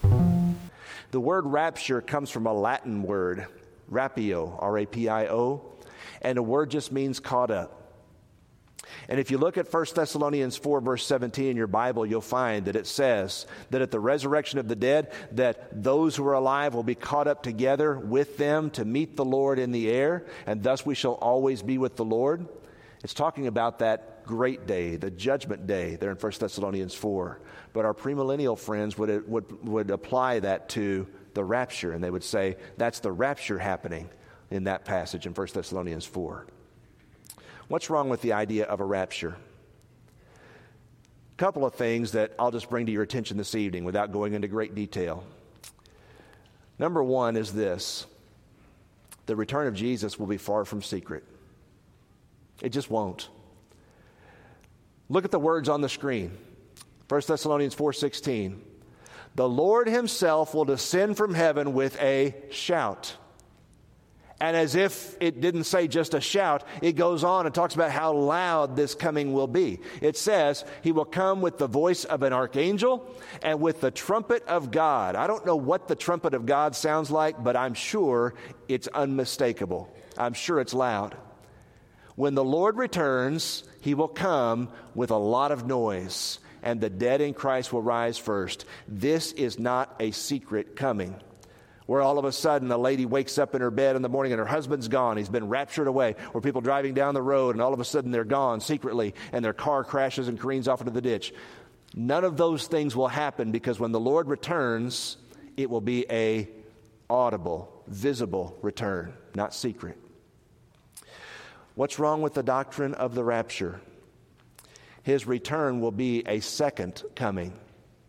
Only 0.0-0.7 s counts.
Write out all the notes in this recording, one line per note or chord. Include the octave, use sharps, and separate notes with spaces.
G2
B2
F3